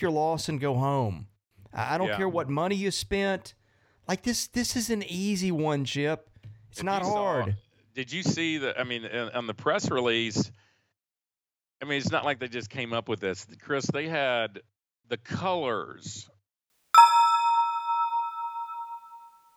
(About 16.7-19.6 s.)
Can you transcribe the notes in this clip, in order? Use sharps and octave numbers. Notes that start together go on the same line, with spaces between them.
A#5 E6